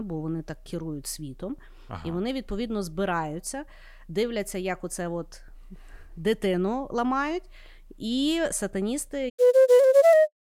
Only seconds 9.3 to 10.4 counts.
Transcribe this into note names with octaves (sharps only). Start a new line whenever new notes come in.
B4
C5
B4
C#5
C5
C#5
E5
D#5